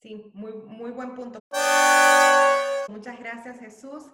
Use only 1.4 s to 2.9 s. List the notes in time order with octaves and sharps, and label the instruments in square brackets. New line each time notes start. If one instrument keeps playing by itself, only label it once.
[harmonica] B3 D4 G5 [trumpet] C#5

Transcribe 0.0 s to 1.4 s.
Sí, muy, muy buen punto.